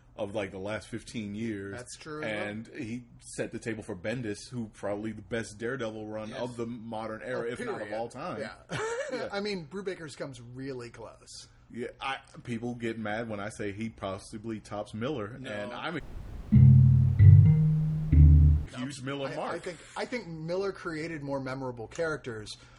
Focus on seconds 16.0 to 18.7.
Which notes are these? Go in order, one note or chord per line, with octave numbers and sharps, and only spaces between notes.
F#2 C3 G#3 A3
G2 A#2 D3
D#3
D#1 D#2 D3 C4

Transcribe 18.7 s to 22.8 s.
huge Miller I, mark. I think I think Miller created more memorable characters